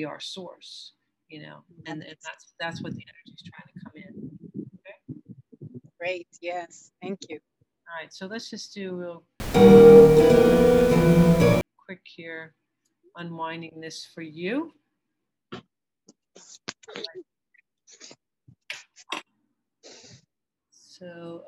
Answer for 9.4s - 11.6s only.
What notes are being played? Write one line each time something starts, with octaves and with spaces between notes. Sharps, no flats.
A#2 D#3 G3 C#4 A#4 F#5
D#3 B3 E4
F2 A#3 B3
D2 E3 F3
A#2 C#4 C#5 D5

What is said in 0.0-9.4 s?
are source. You know, and, and that's that's what the energy is trying to come in. Okay. Great. Yes. Thank you. All right, so let's just do real